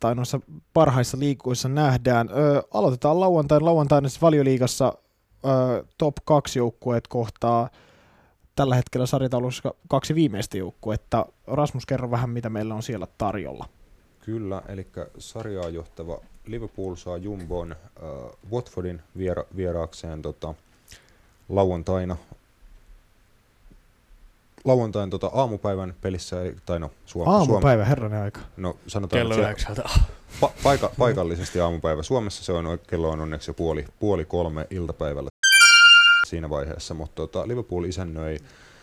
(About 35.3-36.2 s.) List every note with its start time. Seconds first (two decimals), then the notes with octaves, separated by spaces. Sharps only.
35.43 G6
35.52 D7
35.60 F6